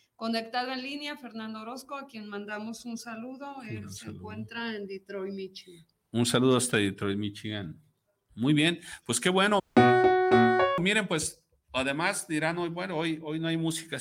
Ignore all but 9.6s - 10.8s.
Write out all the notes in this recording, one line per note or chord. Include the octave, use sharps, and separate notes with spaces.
B2 F#4
F#4
A#2 F#4
C#5